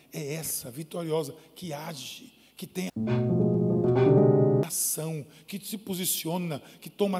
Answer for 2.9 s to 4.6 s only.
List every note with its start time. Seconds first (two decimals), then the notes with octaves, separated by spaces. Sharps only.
2.96 A2
3.07 B2
3.29 F3
3.40 G#3
3.54 F3
3.70 F3
3.84 B2
3.95 C3
4.06 D3
4.17 G#3